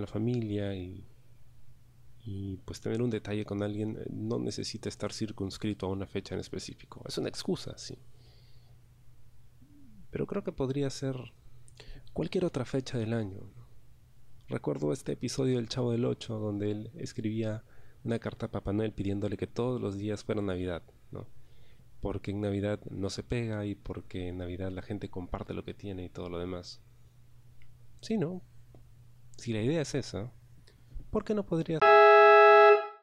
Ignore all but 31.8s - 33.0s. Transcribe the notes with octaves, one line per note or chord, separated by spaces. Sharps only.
G#4 E5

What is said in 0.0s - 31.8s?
la familia y, y pues tener un detalle con alguien eh, no necesita estar circunscrito a una fecha en específico. Es una excusa, sí. Pero creo que podría ser cualquier otra fecha del año. Recuerdo este episodio del Chavo del Ocho donde él escribía una carta a Papá Noel pidiéndole que todos los días fueran Navidad, ¿no? Porque en Navidad no se pega y porque en Navidad la gente comparte lo que tiene y todo lo demás. Sí, ¿no? Si la idea es esa, ¿por qué no podría